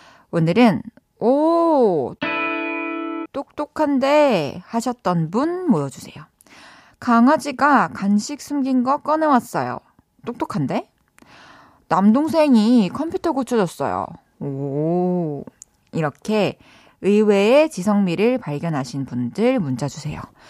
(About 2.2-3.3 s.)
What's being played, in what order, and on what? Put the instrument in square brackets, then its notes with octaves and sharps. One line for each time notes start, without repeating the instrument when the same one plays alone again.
[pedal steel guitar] D4 E4 A4 B4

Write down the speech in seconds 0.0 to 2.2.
오늘은 오